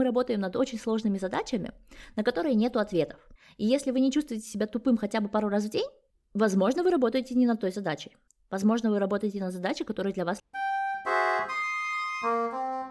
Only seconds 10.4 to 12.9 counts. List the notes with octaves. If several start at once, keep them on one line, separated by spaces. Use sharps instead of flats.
G5
F#4 G#4 C5 E5
C6 D#6
A#3
C4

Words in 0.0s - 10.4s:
работаем над очень сложными задачами, на которые нет ответов. И если вы не чувствуете себя тупым хотя бы пару раз в день, возможно, вы работаете не над той задачей. Возможно, вы работаете на задаче, которая для вас